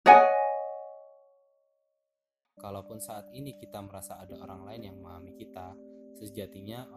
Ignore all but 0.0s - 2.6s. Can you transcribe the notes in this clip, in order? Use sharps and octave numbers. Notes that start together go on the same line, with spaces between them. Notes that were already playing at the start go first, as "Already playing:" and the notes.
C#5 D#5 F#5 G#5